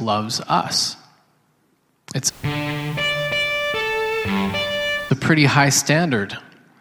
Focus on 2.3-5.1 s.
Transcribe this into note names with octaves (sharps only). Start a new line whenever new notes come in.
D3
D5
D5
A4
G2
D5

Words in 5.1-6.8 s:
a pretty high standard.